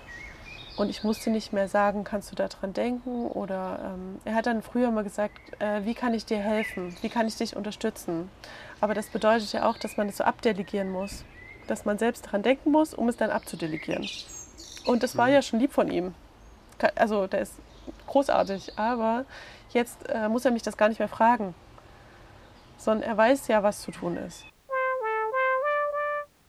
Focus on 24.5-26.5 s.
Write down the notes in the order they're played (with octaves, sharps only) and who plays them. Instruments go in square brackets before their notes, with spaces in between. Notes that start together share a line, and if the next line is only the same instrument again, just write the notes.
[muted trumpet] C5
A4
C5
D5
D5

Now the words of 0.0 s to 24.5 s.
Und ich musste nicht mehr sagen, kannst du daran denken? Oder ähm, er hat dann früher mal gesagt, äh, wie kann ich dir helfen? Wie kann ich dich unterstützen? Aber das bedeutet ja auch, dass man es so abdelegieren muss. Dass man selbst daran denken muss, um es dann abzudelegieren. Und das war mhm. ja schon lieb von ihm also der ist großartig, aber jetzt äh, muss er mich das gar nicht mehr fragen. Sondern er weiß ja, was zu tun ist.